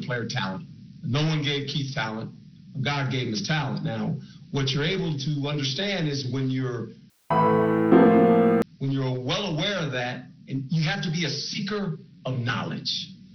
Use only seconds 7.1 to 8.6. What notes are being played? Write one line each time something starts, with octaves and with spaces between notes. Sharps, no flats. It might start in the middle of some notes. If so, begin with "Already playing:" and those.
A2 E3 A3 B5
A2 F3 A#3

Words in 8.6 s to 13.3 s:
when you're well aware of that, and you have to be a seeker of knowledge.